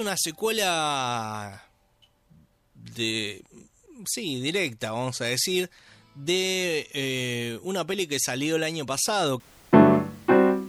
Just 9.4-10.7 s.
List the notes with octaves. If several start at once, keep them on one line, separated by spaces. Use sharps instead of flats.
G2 D3 F#3 A3
G3 C4 F#4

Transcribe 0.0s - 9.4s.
una secuela de... Sí, directa, vamos a decir, de eh, una peli que salió el año pasado,